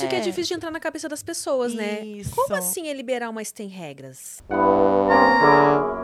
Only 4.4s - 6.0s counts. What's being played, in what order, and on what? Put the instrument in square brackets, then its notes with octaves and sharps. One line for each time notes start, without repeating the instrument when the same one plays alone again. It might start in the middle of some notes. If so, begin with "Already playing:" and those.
[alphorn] G2 [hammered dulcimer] B3 F#5 [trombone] E4
[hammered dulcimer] A#3 C#4 F4 [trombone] C4 [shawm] A#5
[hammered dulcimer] F#2 E4 D6 [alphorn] D3 [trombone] G#4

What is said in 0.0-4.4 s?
isso que é É. difícil de entrar na cabeça das pessoas, né? Isso. Como assim é liberal, mas tem regras?